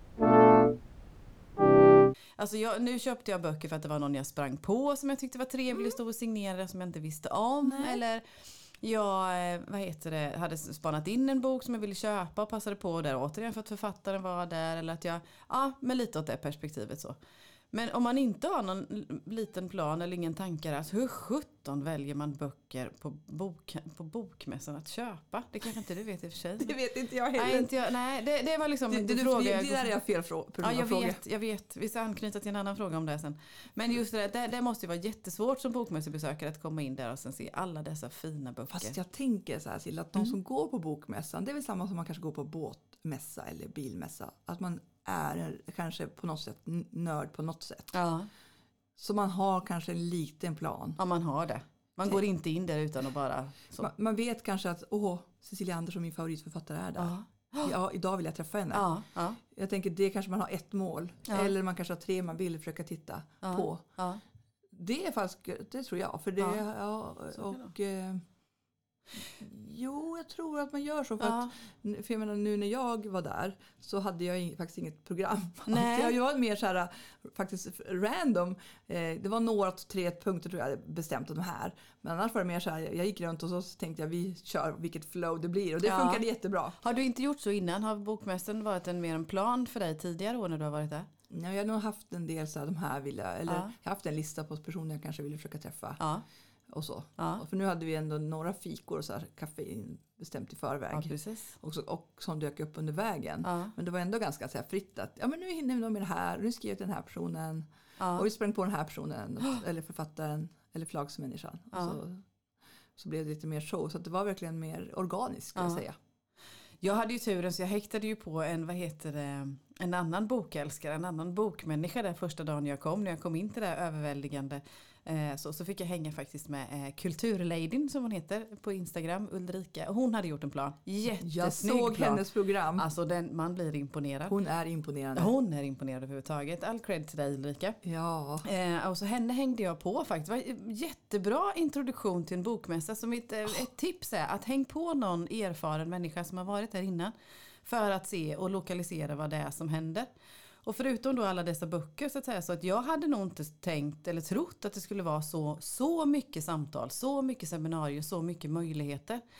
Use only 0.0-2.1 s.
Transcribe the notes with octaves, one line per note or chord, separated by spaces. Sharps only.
B2 A3 D4 F4 A4
C3 E3 G3 D4 G4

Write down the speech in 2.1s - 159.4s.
Alltså jag, nu köpte jag böcker för att det var någon jag sprang på som jag tyckte var trevlig, Mm. stod och signerade som jag inte visste om. Eller jag eh, vad heter det, hade spanat in en bok som jag ville köpa och passade på där återigen för att författaren var där. Eller att jag, ja men lite åt det perspektivet så. Men om man inte har någon liten plan eller ingen tanke alltså hur sjutton väljer man böcker på, bok, på bokmässan att köpa? Det kanske inte du vet i och för sig. Det vet inte jag Nej, heller. inte jag, nej det, det var liksom det, det, fråga det, det där är jag fel person Ja, jag fråga. vet, jag vet. Vi ska anknyta till en annan fråga om det sen. Men just det, där, det, måste ju vara jättesvårt som bokmässebesökare att komma in där och sen se alla dessa fina böcker. Fast jag tänker så här Silla, att de Mm. som går på bokmässan, det är väl samma som man kanske går på båtmässa eller bilmässa. Att man är kanske på något sätt nörd på något sätt. Ja, Så man har kanske en liten plan. ja, man har det. Man går inte in där utan att bara. Man, man vet kanske att åh, Cecilia Andersson, min favoritförfattare, är där. Ja. idag vill jag träffa henne. Ja, ja, Jag tänker det kanske man har ett mål. Ja. Eller man kanske har tre man vill försöka titta på. ja. Det är faktiskt, det tror jag. För det, Ja, ja, och, jo, jag tror att man gör så. För, Ja. att, för jag menar, nu när jag var där så hade jag ing- faktiskt inget program. Nej. Jag, jag var mer så här, faktiskt random. Eh, det var några, tre punkter tror jag bestämt de här. Men annars var det mer så här, jag gick runt och så tänkte jag vi kör vilket flow det blir. Och det Ja. funkade jättebra. Har du inte gjort så innan? Har bokmässan varit en mer en plan för dig tidigare år när du har varit där? Ja, jag har nog haft en del så här, de här vill jag, eller Ja. jag har haft en lista på personer jag kanske ville försöka träffa. Och så. Ja. För nu hade vi ändå några fikor och så här, kaffe bestämt i förväg. ja och, så, och som dök upp under vägen. Ja. Men det var ändå ganska så här, fritt att ja, men nu hinner vi nog med det här, nu skriver jag till den här personen. Och vi sprang på den här personen, eller författaren, eller förlagsmänniskan. Så, så blev det lite mer show, så det var verkligen mer organiskt ska jag Ja. säga. Jag hade ju turen så jag häktade ju på en, vad heter det, en annan bokälskare, en annan bokmänniska där första dagen jag kom. När jag kom in till det här överväldigande eh, så, så fick jag hänga faktiskt med eh, Kulturladyn som hon heter på Instagram, Ulrika. Hon hade gjort en plan. Jättesnygg Jag såg plan. hennes program. Alltså den, man blir imponerad. Hon är imponerande. Hon är imponerad överhuvudtaget. All cred till dig Ulrika. Ja, Eh, och så henne hängde jag på faktiskt. Det var jättebra introduktion till en bokmässa. Så mitt, eh, ett tips är att häng på någon erfaren människa som har varit här innan. För att se och lokalisera vad det är som händer. Och förutom då alla dessa böcker så att säga så att jag hade nog inte tänkt eller trott att det skulle vara så, så mycket samtal, så mycket seminarier, så mycket möjligheter.